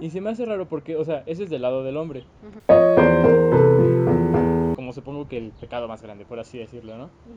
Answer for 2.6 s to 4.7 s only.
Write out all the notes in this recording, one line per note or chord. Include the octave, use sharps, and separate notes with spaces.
F3 C#5 D#5
E2 C5 D5
E2 A#4 C5
C3 A4 B4
F3
E2
E2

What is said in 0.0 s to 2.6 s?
Y se me hace raro porque, o sea, ese es del lado del hombre, Ajá.